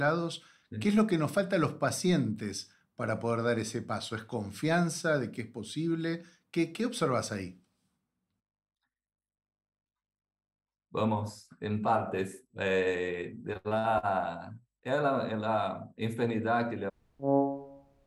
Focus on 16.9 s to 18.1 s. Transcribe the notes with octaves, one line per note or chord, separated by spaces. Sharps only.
C#3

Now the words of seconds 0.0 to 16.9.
lados, ¿qué es lo que nos falta a los pacientes para poder dar ese paso? ¿Es confianza de que es posible? ¿Qué, qué observas ahí? Vamos, en partes, eh, de la, la, enfermedad